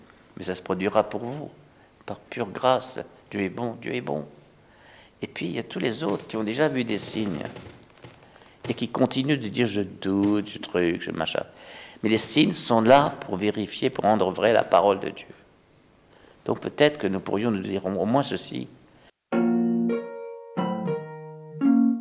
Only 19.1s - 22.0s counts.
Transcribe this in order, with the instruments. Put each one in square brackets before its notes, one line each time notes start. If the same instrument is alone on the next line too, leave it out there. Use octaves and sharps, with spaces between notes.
[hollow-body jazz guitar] F3 A#3 F4 F#4 C#5
A#4 C#5
A2 F#3 C5 B5
D#3 A#4
A#3 C#4